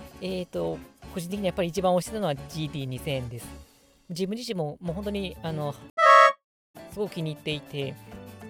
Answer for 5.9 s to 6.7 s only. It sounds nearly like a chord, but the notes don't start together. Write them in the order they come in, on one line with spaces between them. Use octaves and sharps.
E5 D#5 C#5 C#6